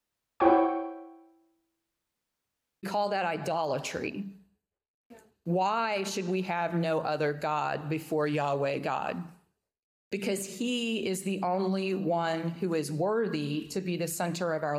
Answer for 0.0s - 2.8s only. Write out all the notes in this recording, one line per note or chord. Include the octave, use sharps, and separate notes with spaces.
E4 C5 C#5 F#5 G5 C#6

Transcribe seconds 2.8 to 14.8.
call that idolatry. Why should we have no other God before Yahweh God? Because he is the only one who is worthy to be the center of our